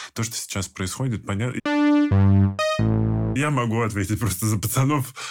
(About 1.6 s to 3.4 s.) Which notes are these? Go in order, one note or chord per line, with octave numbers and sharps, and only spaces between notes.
D4
G2
D#5
A1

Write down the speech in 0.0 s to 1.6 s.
То, что сейчас происходит, понятно.